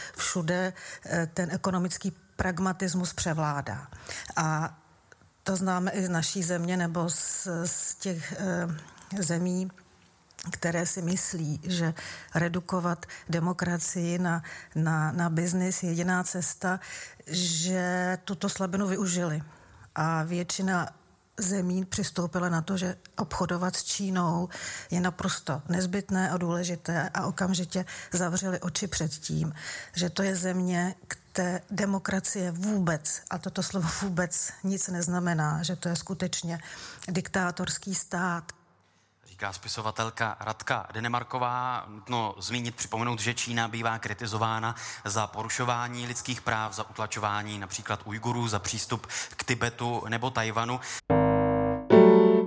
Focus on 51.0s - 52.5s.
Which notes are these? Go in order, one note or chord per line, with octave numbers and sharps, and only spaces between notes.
G#1
F#3 G3 A3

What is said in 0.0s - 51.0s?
všude eh, ten ekonomický pragmatismus převládá. A to známe i z naší země nebo z, z těch e, zemí, které si myslí, že redukovat demokracii na, na, na biznis je jediná cesta, že tuto slabinu využili. A většina zemí přistoupila na to, že obchodovat s Čínou je naprosto nezbytné a důležité a okamžitě zavřeli oči před tím, že to je země, té demokracie vůbec, a toto slovo vůbec nic neznamená, že to je skutečně diktátorský stát. Říká spisovatelka Radka Denemarková. Nutno zmínit, připomenout, že Čína bývá kritizována za porušování lidských práv, za utlačování například Ujgurů, za přístup k Tibetu nebo Tajvanu.